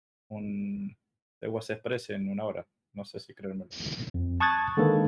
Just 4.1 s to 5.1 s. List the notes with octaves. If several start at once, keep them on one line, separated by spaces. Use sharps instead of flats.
F2
A5 C#6 D#6 F#6 G#6 A6
D3 D#3 G#3 A#3 A4 B4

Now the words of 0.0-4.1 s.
Un Teguas Express en una hora. No sé si creérmelo.